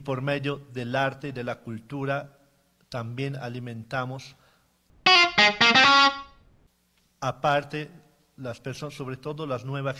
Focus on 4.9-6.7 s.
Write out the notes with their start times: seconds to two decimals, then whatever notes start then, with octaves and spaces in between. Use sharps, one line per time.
5.07 F#4
5.15 F4
5.39 G#3
5.61 A#3
5.75 C4
5.84 C#4